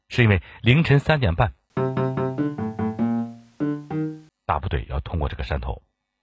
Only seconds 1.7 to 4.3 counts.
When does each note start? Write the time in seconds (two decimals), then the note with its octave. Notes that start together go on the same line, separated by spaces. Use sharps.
1.77 C3
1.97 C3
2.17 C3
2.38 D3
2.58 A2
2.79 A2
2.99 A#2
3.60 D3
3.90 D#3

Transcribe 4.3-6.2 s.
大部队要通过这个山头，